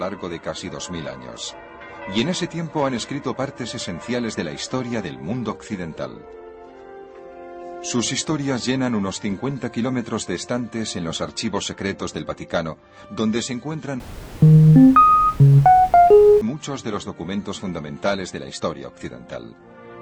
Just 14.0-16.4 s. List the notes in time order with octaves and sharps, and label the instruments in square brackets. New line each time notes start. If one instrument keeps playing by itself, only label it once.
[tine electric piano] D#3
C4
D#6
C#3
F#5
F5
G#4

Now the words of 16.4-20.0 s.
muchos de los documentos fundamentales de la historia occidental.